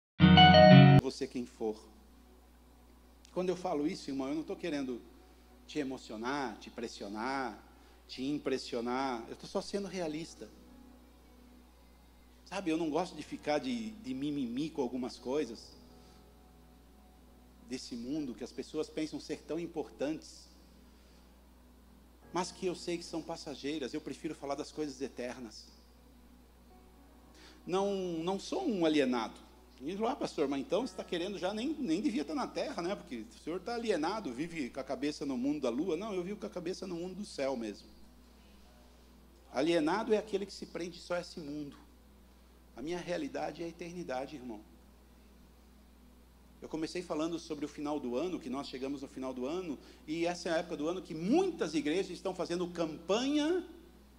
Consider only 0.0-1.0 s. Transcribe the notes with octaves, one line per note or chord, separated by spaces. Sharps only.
F2 D#3 F#3
F#5
D#5
C#3 F#3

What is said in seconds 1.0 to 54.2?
você quem for. Quando eu falo isso, irmão, eu não estou querendo te emocionar, te pressionar, te impressionar. Eu estou só sendo realista. Sabe, eu não gosto de ficar de, de mimimi com algumas coisas desse mundo que as pessoas pensam ser tão importantes, mas que eu sei que são passageiras. Eu prefiro falar das coisas eternas. Não, não sou um alienado. E lá, ah, pastor, mas então você está querendo já nem, nem devia estar na terra, né? Porque o senhor está alienado, vive com a cabeça no mundo da lua. Não, eu vivo com a cabeça no mundo do céu mesmo. Alienado é aquele que se prende só a esse mundo. A minha realidade é a eternidade, irmão. Eu comecei falando sobre o final do ano, que nós chegamos no final do ano, e essa é a época do ano que muitas igrejas estão fazendo campanha